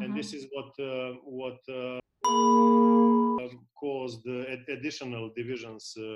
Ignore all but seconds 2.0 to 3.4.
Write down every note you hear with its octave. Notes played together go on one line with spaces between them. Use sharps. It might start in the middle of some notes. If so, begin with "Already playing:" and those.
A#3 G#4 B5